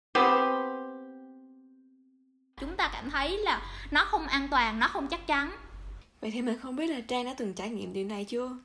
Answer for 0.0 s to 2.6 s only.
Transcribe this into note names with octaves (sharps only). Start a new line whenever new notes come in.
B3 C4 G4